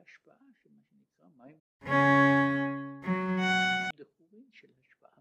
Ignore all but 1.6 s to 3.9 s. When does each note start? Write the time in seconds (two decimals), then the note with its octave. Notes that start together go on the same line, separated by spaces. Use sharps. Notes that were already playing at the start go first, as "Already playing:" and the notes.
1.85 C#3 C#4
3.03 F#3
3.40 F#5